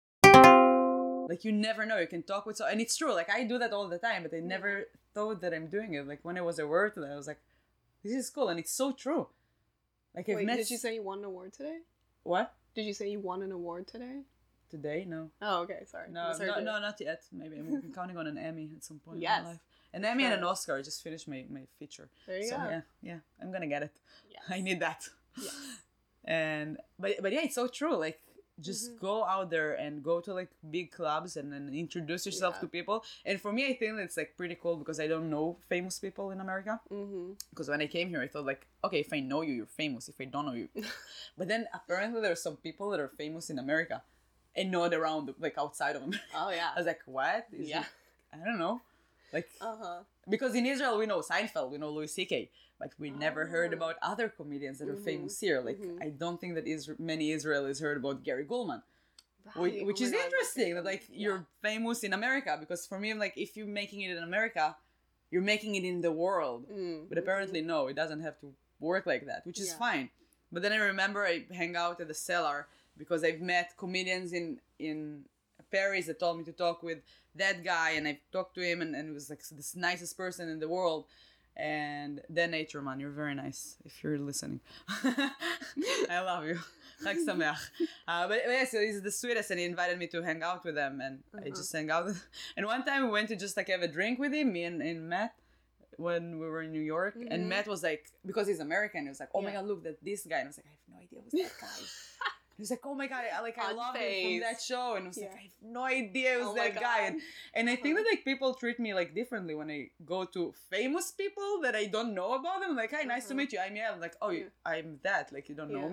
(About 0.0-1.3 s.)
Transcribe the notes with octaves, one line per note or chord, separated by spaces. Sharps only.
G4
C4
F4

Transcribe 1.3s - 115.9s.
Like you never know. You can talk with so, and it's true. Like I do that all the time, but I never thought that I'm doing it. Like when I was at work, I was like, "This is cool," and it's so true. Like I've Wait, met did you say you won an award today? what Did you say you won an award today? Today? No. Oh, okay, sorry. No, no, no, not yet. Maybe I'm counting on an Emmy at some point in my life. An Emmy and an Oscar. I just finished my, my feature. There you so, go. Yeah, yeah, I'm gonna get it. Yes. I need that. Yes. And but but yeah, it's so true. Like just Mm-hmm. go out there and go to like big clubs and then introduce yourself Yeah. to people. And for me, I think it's like pretty cool because I don't know famous people in America. Mm-hmm. Because when I came here, I thought like, okay, if I know you, you're famous. If I don't know you, but then apparently there are some people that are famous in America and not around like outside of America. Oh yeah. I was like, what? Is Yeah. it- I don't know. Like, Uh huh. because in Israel we know Seinfeld, we know Louis C.K., but we never ah. heard about other comedians that are mm-hmm. famous here. Like, mm-hmm. I don't think that Isra- many Israelis heard about Gary Gulman, which, Right. which Oh is God, interesting. That like you're famous in America because for me, I'm like, if you're making it in America, you're making it in the world. Mm. But apparently, no, it doesn't have to work like that, which is Yeah. fine. But then I remember I hang out at the cellar because I've met comedians in in Paris that told me to talk with that guy, and I've talked to him, and, and it was like this nicest person in the world. And then Nature Man, you're very nice if you're listening. I love you. Chag Sameach. Uh, but, but yeah, so he's the sweetest, and he invited me to hang out with him, and I just hang out. With, and one time we went to just like have a drink with him, me and, and Matt, when we were in New York, and Matt was like, because he's American, he was like, "Oh my god, look at this guy," and I was like, "I have no idea who's that guy." He was like, "Oh my god, I, like I love him from that show," and I was like, "I have no idea who's Oh my that guy." And, and I think that like people treat me like differently when I go to famous people that I don't know about them. Like, "Hi, nice to meet you. I'm yeah." I'm like, "Oh, you, I'm that." Like, you don't know Yeah.